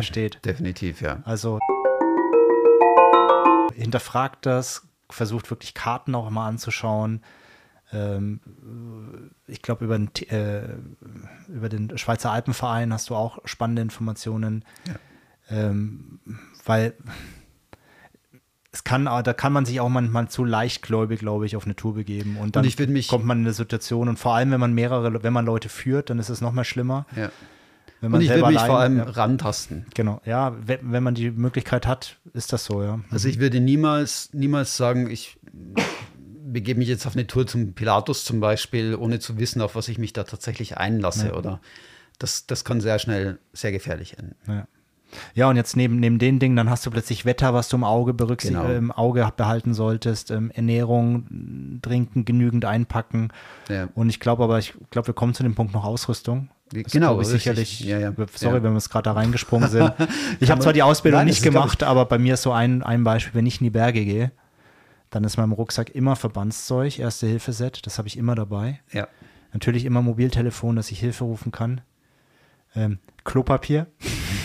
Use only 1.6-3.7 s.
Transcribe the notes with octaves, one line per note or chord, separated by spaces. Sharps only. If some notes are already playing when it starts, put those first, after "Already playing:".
Already playing: G5 A#5
G4
C5
E4
F4
A#4
F4
A#4
F4 F5 A5
C5 A5 C6
F4 C6 E6
C5 A#5 D6
E4 A5 C6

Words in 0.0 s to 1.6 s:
steht. Definitiv, ja. Also